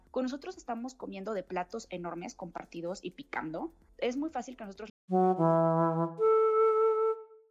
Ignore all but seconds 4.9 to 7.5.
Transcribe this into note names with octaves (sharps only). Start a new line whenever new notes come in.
F#3
E3
A4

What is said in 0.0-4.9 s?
Con nosotros estamos comiendo de platos enormes, compartidos y picando, es muy fácil que nosotros